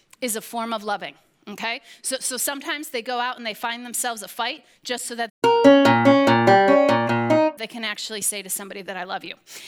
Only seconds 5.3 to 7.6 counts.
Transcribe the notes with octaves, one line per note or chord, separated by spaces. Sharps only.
A#4
C#4
A#2
C#4
A#2
G3
C#4
A#2
A#2
D#4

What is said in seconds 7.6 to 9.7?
they can actually say to somebody that I love you.